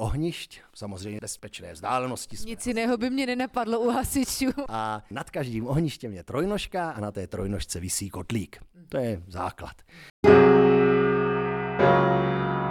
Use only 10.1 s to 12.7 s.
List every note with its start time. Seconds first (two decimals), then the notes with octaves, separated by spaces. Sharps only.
10.24 C2 C3 F#3 C4 G#4
11.79 C#2 C#3 F#3 A#3 C#4